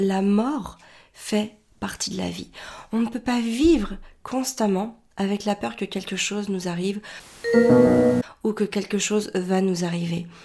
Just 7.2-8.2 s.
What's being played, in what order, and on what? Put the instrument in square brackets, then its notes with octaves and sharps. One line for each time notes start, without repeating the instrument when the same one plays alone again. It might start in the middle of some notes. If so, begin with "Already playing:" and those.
[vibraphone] A#4
[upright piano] A#3 [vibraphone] B4
[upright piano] B2
B1